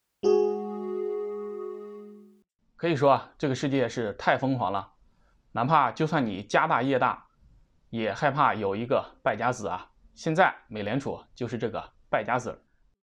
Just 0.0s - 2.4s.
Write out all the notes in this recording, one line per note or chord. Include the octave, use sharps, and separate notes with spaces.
G#3 F#4 G#4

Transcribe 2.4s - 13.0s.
可以说啊，这个世界是太疯狂了。哪怕就算你家大业大，也害怕有一个败家子啊！现在美联储就是这个败家子。